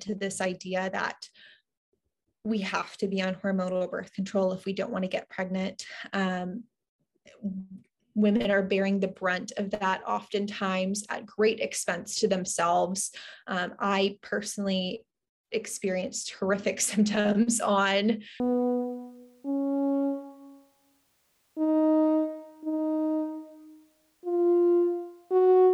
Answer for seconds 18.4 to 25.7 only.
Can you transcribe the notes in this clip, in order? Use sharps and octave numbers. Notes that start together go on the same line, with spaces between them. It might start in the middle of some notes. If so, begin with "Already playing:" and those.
Already playing: B3
C#4
D#4
D#4
F4
F#4